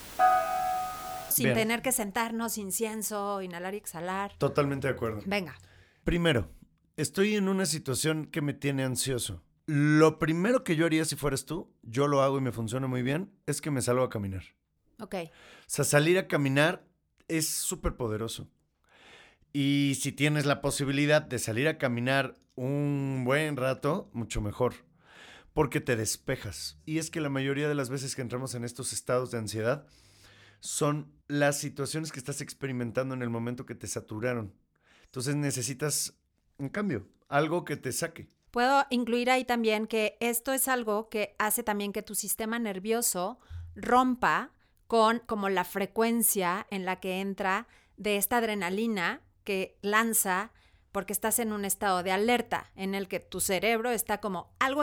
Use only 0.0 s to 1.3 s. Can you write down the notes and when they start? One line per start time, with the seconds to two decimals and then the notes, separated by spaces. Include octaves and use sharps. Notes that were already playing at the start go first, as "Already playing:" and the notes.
0.19 E5 F#5 G5 D#6 F#6 G#6